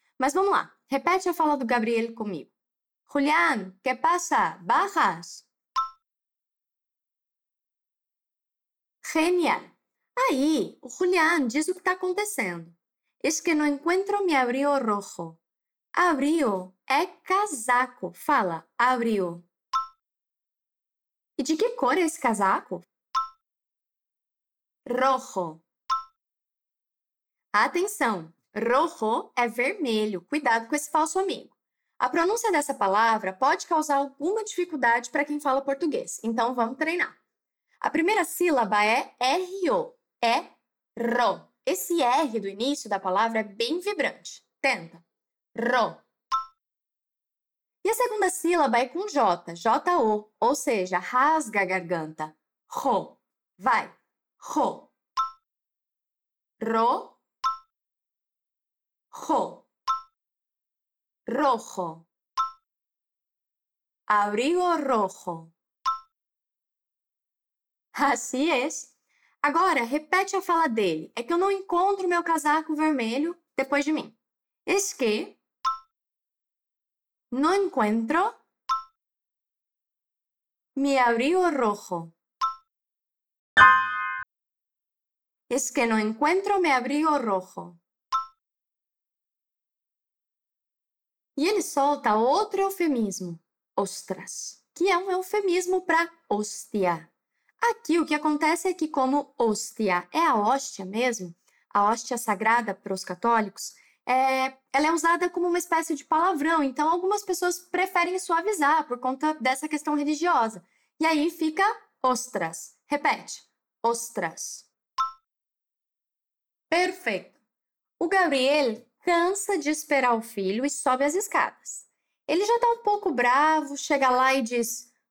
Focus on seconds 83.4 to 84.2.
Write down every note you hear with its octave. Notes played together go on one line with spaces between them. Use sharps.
C6 D#6 F#6 G6 A6